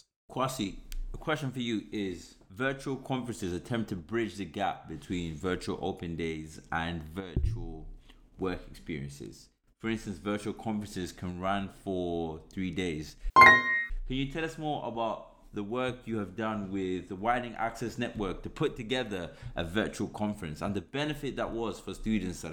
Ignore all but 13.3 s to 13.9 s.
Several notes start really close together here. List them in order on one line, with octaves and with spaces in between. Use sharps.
C6 C7 A#6